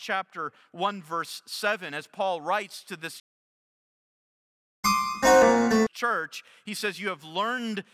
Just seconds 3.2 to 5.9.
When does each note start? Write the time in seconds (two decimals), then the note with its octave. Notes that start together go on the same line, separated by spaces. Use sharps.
4.84 C6 D6 D#6
5.23 C4 D#4 F#4
5.41 A#2
5.71 A3